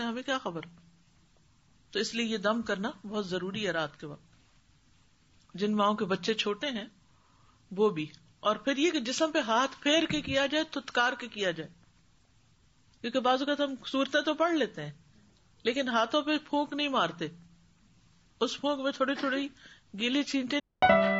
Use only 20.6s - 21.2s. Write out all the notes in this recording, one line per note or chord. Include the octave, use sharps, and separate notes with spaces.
F#5
G3 E5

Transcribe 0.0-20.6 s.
ہیں ہمیں کیا خبر تو اس لیے یہ دم کرنا بہت ضروری ہے رات کے وقت جن ماؤں کے بچے چھوٹے ہیں وہ بھی اور پھر یہ کہ جسم پہ ہاتھ پھیر کے کیا جائے کے کیا جائے کیونکہ بازو کا تو ہم صورتیں تو پڑھ لیتے ہیں لیکن ہاتھوں پہ پھونک نہیں مارتے اس پھونک میں تھوڑی تھوڑی گیلی چینٹیں